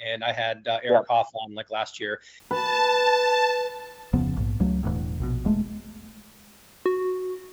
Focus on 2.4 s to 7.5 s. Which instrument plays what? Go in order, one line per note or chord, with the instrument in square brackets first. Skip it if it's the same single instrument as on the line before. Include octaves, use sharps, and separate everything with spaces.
[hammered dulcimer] B4 [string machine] A5
[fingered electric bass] D1 F2 C#3 B3
A#1 G#2
C#2 F#3 A3
E1 E2 A2
A#1 G#2 B2
E1 G#3 A3
[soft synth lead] F#4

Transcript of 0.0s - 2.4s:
And I had uh, Eric yep. Hoff on like last year,